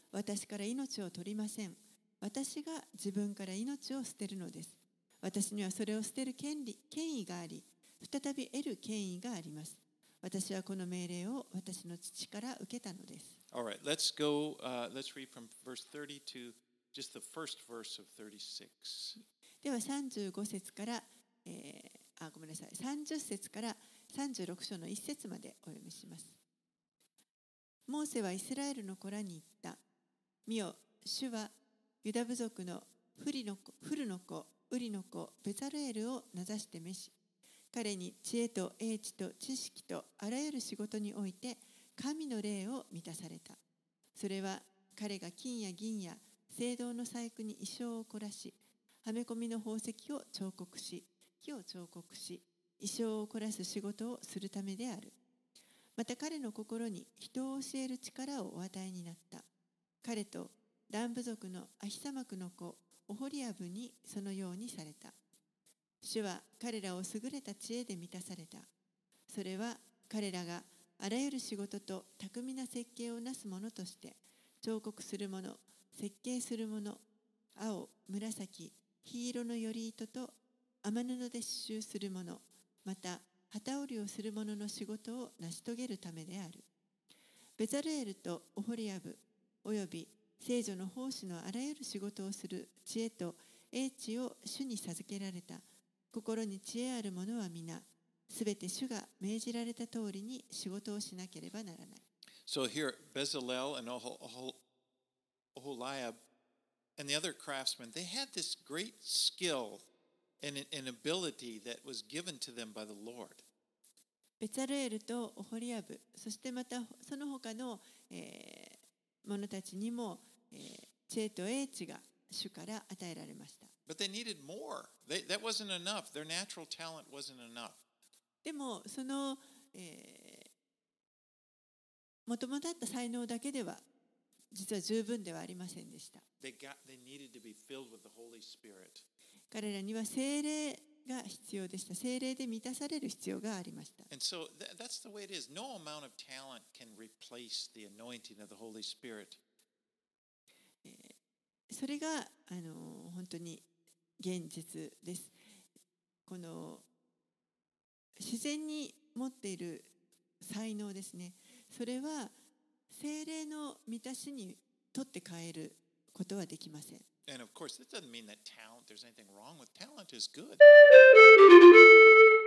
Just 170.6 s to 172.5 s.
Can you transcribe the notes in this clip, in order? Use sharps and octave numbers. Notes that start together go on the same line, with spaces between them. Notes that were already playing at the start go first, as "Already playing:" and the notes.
Already playing: D5
C5
A4
G4
F4
F4
A4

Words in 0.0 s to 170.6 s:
私から命を取りません。私が自分から命を捨てるのです。私にはそれを捨てる権利権威があり再び得る権威があります。私はこの命令を私の父から受けたのです All right, let's go, uh, let's read from verse 30 to just the first verse of 36. では35節から、えーあごめんなさい。30節から 36章の1節までお読みします。モーセはイスラエルの子らに言った。見よ主はユダ部族のフリの子フルの子ウリの子ベザルエルを名指して召し彼に知恵と英知と知識とあらゆる仕事において神の霊を満たされた。それは彼が金や銀や青銅の細工に衣装を凝らしはめ込みの宝石を彫刻し木を彫刻し衣装を凝らす仕事をするためである。また彼の心に人を教える力をお与えになった。彼とダン部族のアヒサマクの子オホリアブにそのようにされた。主は彼らを優れた知恵で満たされた。それは彼らがあらゆる仕事と巧みな設計をなす者として彫刻する者設計する者青紫黄色のより糸と天布で刺繍する者また旗織りをする者の仕事を成し遂げるためである。ベザルエルとオホリアブおよび聖女の奉仕のあらゆる仕事をする知恵と英知を主に授けられた。心に知恵ある者は皆すべて主が命じられた通りに仕事をしなければならない So here, Bezalel and Ohol- Ohol- Oholiab and the other craftsmen, they had this great skill and an ability that was given to them by the Lord. ベツァルエルとオホリアブそしてまたその他の、えー者たちにも、えー知恵と英知が主から与えられました But they needed more. They, that wasn't enough. Their natural talent wasn't enough. でもそのもともとあった才能だけでは実は十分ではありませんでした。彼らには精霊が必要でした。精霊で満たされる必要がありました。それが本当に現実です。この自然に持っている才能ですねそれは精霊の満たしにとって変える ことはできません And of course, this doesn't mean that talent, there's anything wrong with talent is good.